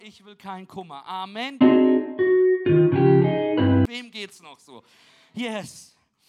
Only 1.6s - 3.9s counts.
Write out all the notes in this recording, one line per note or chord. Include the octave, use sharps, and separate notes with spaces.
C4 D4 D#4 F#4 G#4
F#4
D#3 F4
C#3 F3 G4
D#4 G#4
G2 C#3 C4 E4 B4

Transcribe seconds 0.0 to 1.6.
Ich will keinen Kummer. Amen.